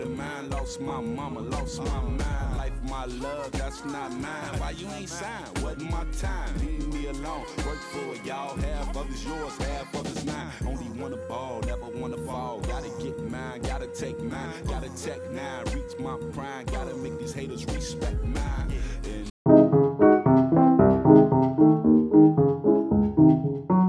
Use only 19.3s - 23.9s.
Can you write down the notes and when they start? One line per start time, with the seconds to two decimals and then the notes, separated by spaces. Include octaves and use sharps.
19.46 C3 E3 G#3 D#4
19.72 C#3
19.99 G#3 D#4 F#4
20.26 C3
20.52 E3 C4
20.79 C2
21.05 C3 D#3 G#3
21.32 C3
21.58 D#3 A3
21.84 D#2
22.11 D#3 G#3
22.37 C#3
22.64 G#3 C#4 E4
22.91 C#2
23.17 C3 D#3
23.44 C#3
23.70 F#3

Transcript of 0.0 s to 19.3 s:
of mind. Lost my mama, lost my mind. Life, my love, that's not mine. Why you ain't signed? Wasn't my time. Leave me alone. Work for it, y'all. Half of it's yours, half of it's mine. Only wanna ball, never wanna fall. Gotta get mine, gotta take mine. Gotta tech nine, reach my prime. Gotta make these haters respect mine. In